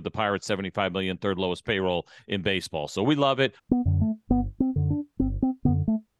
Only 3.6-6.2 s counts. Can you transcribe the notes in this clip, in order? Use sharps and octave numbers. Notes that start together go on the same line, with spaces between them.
B3
F#2 D3
A3
G1 B3
C4
F#2 D3
D4
G1 C4
C4
F#2 D3 B3
A3